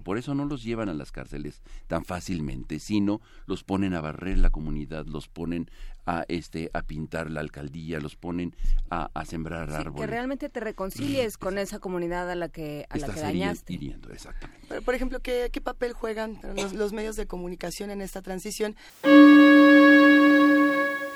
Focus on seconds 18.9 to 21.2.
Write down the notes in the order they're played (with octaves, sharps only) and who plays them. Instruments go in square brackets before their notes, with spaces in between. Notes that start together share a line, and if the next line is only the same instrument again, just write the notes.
[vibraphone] D4 [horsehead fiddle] C#5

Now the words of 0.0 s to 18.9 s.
Por eso no los llevan a las cárceles tan fácilmente, sino los ponen a barrer la comunidad, los ponen a este a pintar la alcaldía, los ponen a, sembrar árboles. Que realmente te reconcilies con esa comunidad a la que a la que dañaste. exactamente. por ejemplo, ¿qué, ¿qué, papel juegan los, los, medios de comunicación en esta transición?